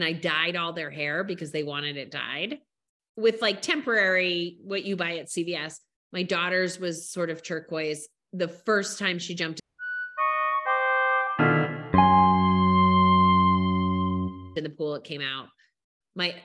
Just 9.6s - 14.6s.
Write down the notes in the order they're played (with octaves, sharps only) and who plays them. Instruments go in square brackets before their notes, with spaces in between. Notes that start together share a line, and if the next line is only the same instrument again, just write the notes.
[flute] F#6
[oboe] D#5 [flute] C#6
[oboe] C5 [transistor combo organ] G5 [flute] D6
[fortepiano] B2 D3 F4 [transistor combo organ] D#3 F6 [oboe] E4
[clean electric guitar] F#2 G#5 [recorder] C6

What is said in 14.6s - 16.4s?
in the pool, it came out. My